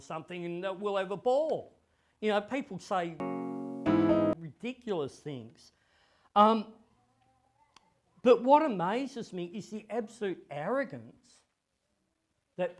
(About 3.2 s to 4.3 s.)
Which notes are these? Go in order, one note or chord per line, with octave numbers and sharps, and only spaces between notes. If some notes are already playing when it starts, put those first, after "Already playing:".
Already playing: C#3 F#3 A#3 C#4
G#2 E3 G#3 B3 E4
D#4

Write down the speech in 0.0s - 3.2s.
something and we'll have a ball. You know, people say